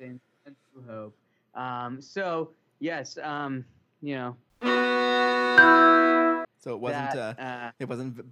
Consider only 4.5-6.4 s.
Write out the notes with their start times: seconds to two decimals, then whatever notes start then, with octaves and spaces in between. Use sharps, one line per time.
4.62 B3 F#4
5.58 E4 G6